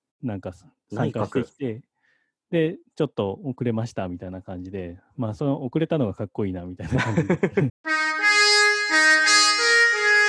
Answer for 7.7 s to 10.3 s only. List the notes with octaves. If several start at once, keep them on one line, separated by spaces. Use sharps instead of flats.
D#4
G#4
D#4
G#4
A#4
G#4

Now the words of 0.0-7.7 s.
なんか参加してきて、で、ちょっと遅れましたみたいな感じで、まあその遅れたのがかっこいいなみたいな感じで、